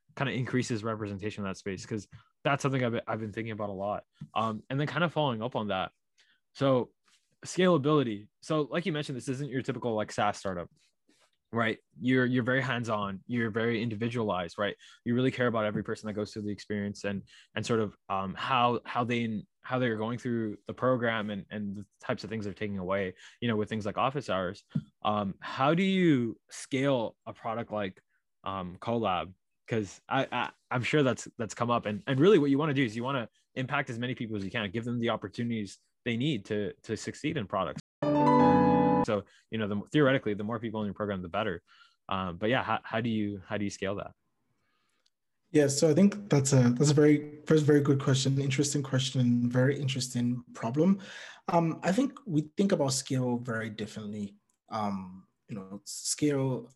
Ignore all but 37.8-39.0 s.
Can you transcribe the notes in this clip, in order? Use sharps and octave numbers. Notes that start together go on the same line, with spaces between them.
D3 D5
A5
B3
B5
F#2 G#5